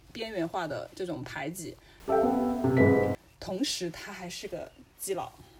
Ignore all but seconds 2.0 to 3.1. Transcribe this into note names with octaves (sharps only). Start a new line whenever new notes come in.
G4 A4 E5 F5 G5
B3
C3
G#2 G#3 C4 B4 B6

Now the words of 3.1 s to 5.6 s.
同时他还是个基佬。